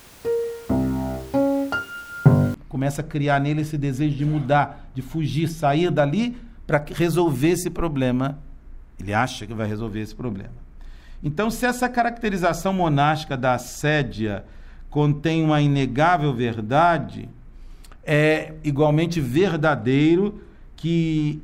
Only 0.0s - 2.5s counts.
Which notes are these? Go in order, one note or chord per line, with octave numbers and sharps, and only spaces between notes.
A#4
C2
C#4
F6
G1